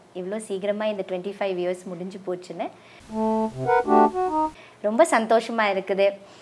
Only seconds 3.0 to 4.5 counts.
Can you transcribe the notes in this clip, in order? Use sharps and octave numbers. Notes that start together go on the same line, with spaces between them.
A3
C3
A#4 B4 F#5
A3 D4 F#4 G4
F#4
D#4